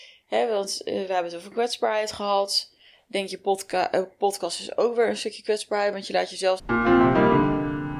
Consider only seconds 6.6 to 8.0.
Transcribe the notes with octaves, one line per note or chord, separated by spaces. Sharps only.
A#2
F3 C4 F4
C3
G3 A#3 D#4
D3